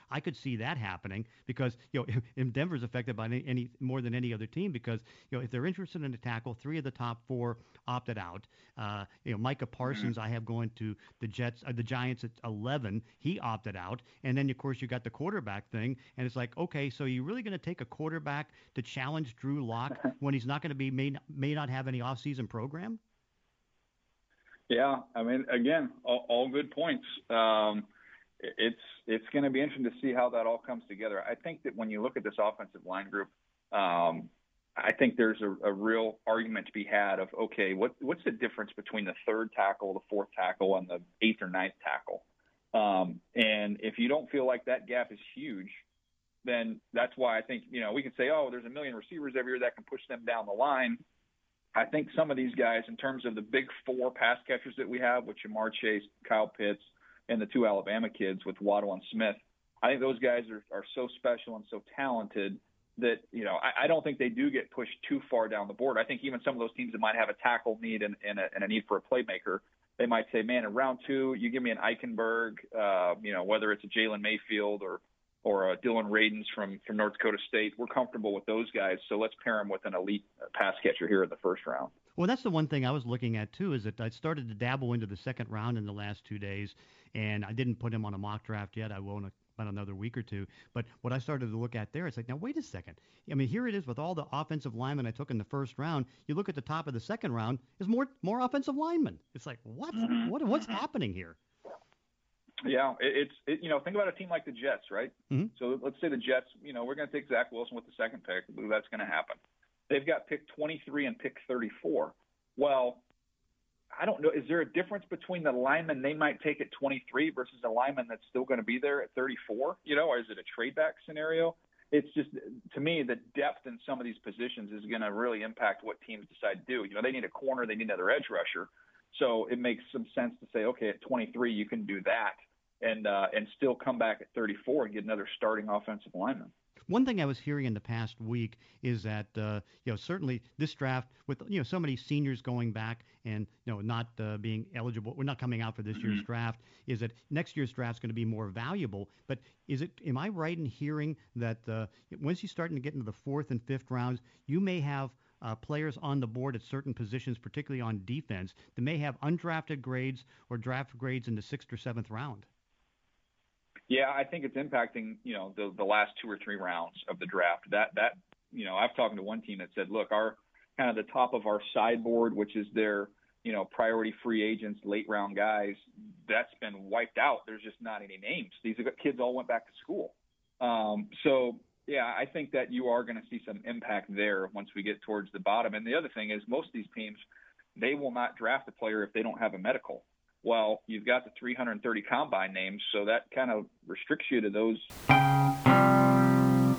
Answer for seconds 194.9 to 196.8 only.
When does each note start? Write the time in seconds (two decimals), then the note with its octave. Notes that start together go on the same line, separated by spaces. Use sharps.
195.09 C#3 G5
195.66 C3 F3 G3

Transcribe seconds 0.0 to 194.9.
I could see that happening because you know if Denver's affected by any, any more than any other team because you know if they're interested in a tackle, three of the top four opted out. Uh, you know Micah Parsons, mm-hmm. I have going to the Jets, uh, the Giants at 11. He opted out, and then of course you got the quarterback thing, and it's like okay, so you're really going to take a quarterback to challenge Drew Lock when he's not going to be may may not have any offseason season program? Yeah, I mean, again, all, all good points. Um, it's it's going to be interesting to see how that all comes together. I think that when you look at this offensive line group, um, I think there's a, a real argument to be had of okay, what what's the difference between the third tackle, the fourth tackle, and the eighth or ninth tackle? Um, and if you don't feel like that gap is huge, then that's why I think you know we can say, oh, there's a million receivers every year that can push them down the line. I think some of these guys, in terms of the big four pass catchers that we have, with Ja'Marr Chase, Kyle Pitts, and the two Alabama kids with Waddle and Smith, I think those guys are, are so special and so talented that you know I, I don't think they do get pushed too far down the board. I think even some of those teams that might have a tackle need and, and, a, and a need for a playmaker, they might say, man, in round two, you give me an Eichenberg, uh, you know, whether it's a Jalen Mayfield or or uh, Dillon Radunz from from North Dakota State. We're comfortable with those guys, so let's pair them with an elite pass catcher here in the first round. Well, that's the one thing I was looking at too. Is that I started to dabble into the second round in the last two days, and I didn't put him on a mock draft yet. I will in about another week or two. But what I started to look at there, it's like, now wait a second. I mean, here it is with all the offensive linemen I took in the first round. You look at the top of the second round, is more more offensive linemen. It's like, what? Mm-hmm. What? What's happening here? Yeah, it, it's it, you know think about a team like the Jets, right? Mm-hmm. So let's say the Jets, you know, we're going to take Zach Wilson with the second pick. That's going to happen. They've got pick 23 and pick 34. Well, I don't know. Is there a difference between the lineman they might take at 23 versus a lineman that's still going to be there at 34? You know, or is it a trade back scenario? It's just to me the depth in some of these positions is going to really impact what teams decide to do. You know, they need a corner, they need another edge rusher. So it makes some sense to say, okay, at 23 you can do that and uh, and still come back at 34 and get another starting offensive lineman. One thing I was hearing in the past week is that uh, you know certainly this draft with you know so many seniors going back and you know not uh, being eligible, we're not coming out for this mm-hmm. year's draft, is that next year's draft is going to be more valuable. But is it am I right in hearing that uh, once you start to get into the fourth and fifth rounds, you may have uh, players on the board at certain positions, particularly on defense, that may have undrafted grades or draft grades in the sixth or seventh round? Yeah, I think it's impacting, you know, the the last two or three rounds of the draft. That that you know, I've talked to one team that said, look, our kind of the top of our sideboard, which is their you know priority free agents, late round guys, that's been wiped out. There's just not any names. These kids all went back to school. Um, so yeah, I think that you are going to see some impact there once we get towards the bottom. And the other thing is, most of these teams, they will not draft a player if they don't have a medical well, you've got the 330 combine names, so that kind of restricts you to those